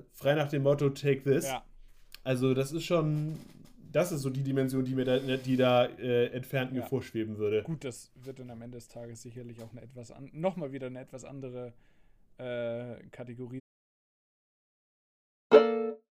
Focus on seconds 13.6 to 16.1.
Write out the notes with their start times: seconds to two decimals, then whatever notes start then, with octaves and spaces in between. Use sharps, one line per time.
15.51 A#3 A4 A#4 D5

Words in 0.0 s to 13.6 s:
frei nach dem Motto Take This. ja, Also das ist schon, das ist so die Dimension, die mir da, die da äh, entfernt mir Ja. vorschweben würde. Gut, das wird dann am Ende des Tages sicherlich auch eine etwas an, nochmal wieder eine etwas andere äh, Kategorie